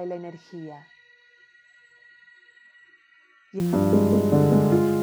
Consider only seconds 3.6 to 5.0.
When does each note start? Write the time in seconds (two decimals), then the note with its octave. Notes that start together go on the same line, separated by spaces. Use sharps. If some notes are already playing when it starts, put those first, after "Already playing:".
Already playing: F3
3.73 G2
3.93 G#3
4.13 G#3
4.32 D3
4.52 G#3
4.71 F4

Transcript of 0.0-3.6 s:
y la energía y